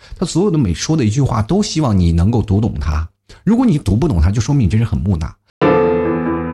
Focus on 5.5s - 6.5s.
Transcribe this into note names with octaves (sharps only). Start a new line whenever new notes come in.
E2 D3 F3
E2
E2
E2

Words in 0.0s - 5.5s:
她所有的每说的一句话都希望你能够读懂她。如果你读不懂她，就说明你真是很木讷。”